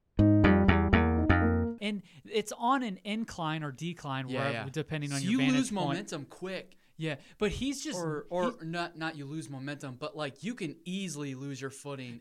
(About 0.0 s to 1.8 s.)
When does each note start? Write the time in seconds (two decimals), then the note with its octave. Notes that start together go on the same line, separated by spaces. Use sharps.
0.19 G#2 D#4
0.44 F2 G3
0.68 E2 G3
0.93 E2 A#3
1.17 D#4
1.29 F2
1.42 A#3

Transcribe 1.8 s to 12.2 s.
and it's on an incline or decline, Yeah, wherever, yeah. depending on So your you lose point. momentum quick. Yeah, but he's just or or not not you lose momentum, but like you can easily lose your footing.